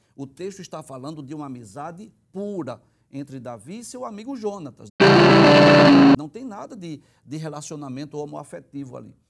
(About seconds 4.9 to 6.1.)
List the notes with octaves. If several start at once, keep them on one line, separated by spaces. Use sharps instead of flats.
C#3 E3 G3 G4
F4
E4
D4
C#4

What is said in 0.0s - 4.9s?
O texto está falando de uma amizade pura entre Davi e seu amigo Jonatas.